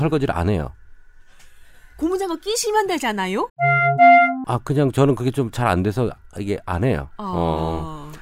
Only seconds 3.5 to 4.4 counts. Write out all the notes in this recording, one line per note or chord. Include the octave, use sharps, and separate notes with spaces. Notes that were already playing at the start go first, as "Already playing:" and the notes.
C#3 F5
C#3
C4 F5
C4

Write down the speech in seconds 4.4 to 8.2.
아, 그냥 저는 그게 좀 잘 안 돼서 이게 안 해요. 아, 어.